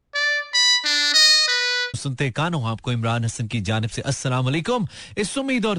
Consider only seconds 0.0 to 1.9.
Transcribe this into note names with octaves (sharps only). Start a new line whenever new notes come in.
D5
B5
D4
D#5
B4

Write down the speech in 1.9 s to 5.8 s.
सुनते कानों आपको इमरान हसन की जानब से अस्सलाम वालेकुम। इस उम्मीद और